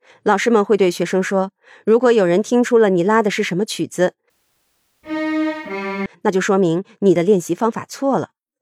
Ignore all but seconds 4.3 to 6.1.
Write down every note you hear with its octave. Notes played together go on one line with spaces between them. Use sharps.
D#4
G3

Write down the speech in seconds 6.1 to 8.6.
那就说明你的练习方法错了。”